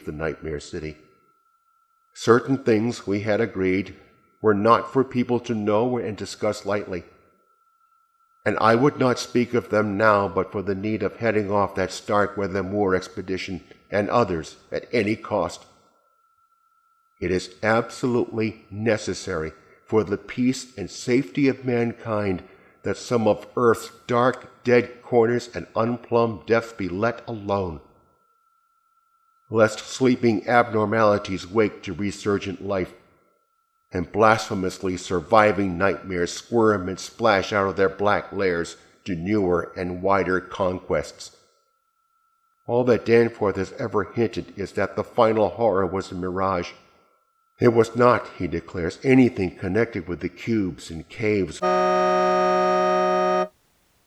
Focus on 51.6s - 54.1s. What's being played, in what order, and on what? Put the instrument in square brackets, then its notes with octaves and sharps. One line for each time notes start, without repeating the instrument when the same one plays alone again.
[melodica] F#3 D#5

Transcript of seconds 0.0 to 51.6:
the nightmare city. Certain things we had agreed were not for people to know and discuss lightly, and I would not speak of them now but for the need of heading off that Starkweather Moore expedition and others at any cost. It is absolutely necessary for the peace and safety of mankind that some of earth's dark, dead corners and unplumbed depths be let alone, lest sleeping abnormalities wake to resurgent life, and blasphemously surviving nightmares squirm and splash out of their black lairs to newer and wider conquests. All that Danforth has ever hinted is that the final horror was a mirage. It was not, he declares, anything connected with the cubes and caves